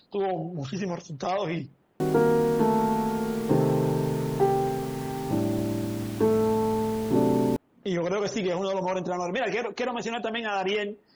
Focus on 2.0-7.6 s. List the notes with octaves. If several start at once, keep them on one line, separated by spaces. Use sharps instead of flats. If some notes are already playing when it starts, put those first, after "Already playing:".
Already playing: D#3 G3 C4 F#4
A#3 A#4
A3 A4
C3 D#3 A3 C4
G4
A2 G3 D4
A3 A4
C3 F#3 A3 D4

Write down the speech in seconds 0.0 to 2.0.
Tuvo muchísimos resultados y,